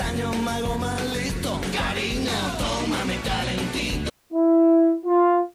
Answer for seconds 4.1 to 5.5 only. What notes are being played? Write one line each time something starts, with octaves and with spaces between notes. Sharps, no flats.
E4
F4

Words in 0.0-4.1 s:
años me hago más listo. Cariño, tómame calentito